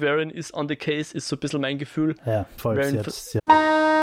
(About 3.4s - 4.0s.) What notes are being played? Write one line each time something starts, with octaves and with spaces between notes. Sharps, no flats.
D#4 A#5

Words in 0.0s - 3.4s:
Varian ist on the case, ist so ein bisschen mein Gefühl. Ja, voll. Sie hat, sie